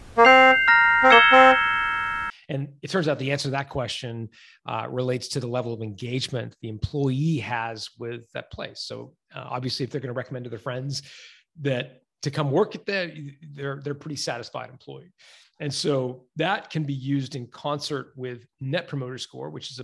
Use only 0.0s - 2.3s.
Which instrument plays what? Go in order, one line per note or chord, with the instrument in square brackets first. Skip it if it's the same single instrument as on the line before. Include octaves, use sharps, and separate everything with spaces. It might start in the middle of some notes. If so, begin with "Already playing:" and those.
[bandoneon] A#3
[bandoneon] C4 [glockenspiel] G6 C7 F7
[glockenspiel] A#5 F6 A#6
[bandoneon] C4
[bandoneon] A#3 [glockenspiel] E6 G#6 C#7 E7 G7
[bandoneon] C4